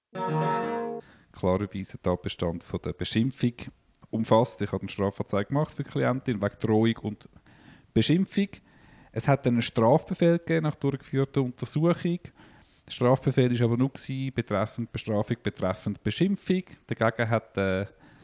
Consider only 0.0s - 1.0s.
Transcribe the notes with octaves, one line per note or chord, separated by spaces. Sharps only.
F#3 A#3
D#3
C#3 F#3
G#2